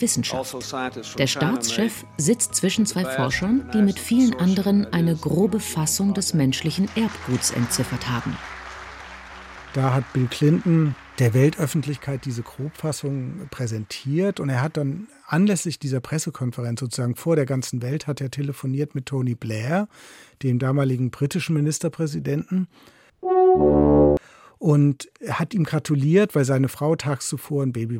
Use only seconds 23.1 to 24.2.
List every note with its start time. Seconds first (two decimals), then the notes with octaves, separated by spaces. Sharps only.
23.24 F#4
23.56 D2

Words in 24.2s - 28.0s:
und er hat ihm gratuliert, weil seine Frau tags zuvor ein Baby